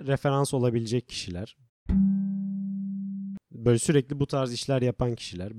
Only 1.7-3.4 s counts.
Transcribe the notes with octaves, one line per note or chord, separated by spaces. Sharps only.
E3 G3